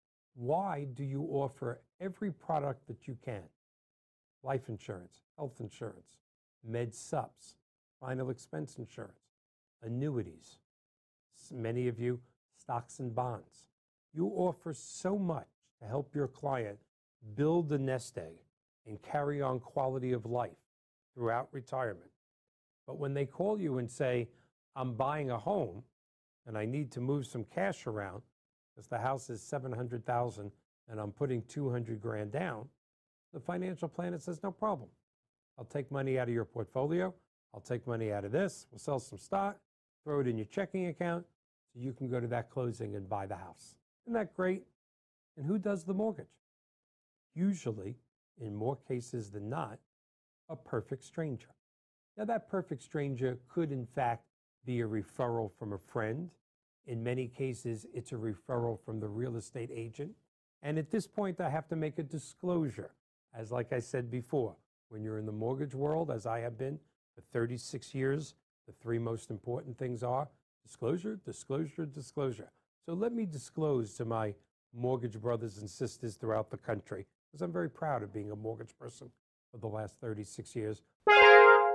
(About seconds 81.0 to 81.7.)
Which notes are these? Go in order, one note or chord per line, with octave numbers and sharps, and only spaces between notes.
G#4 A#4 C5 F5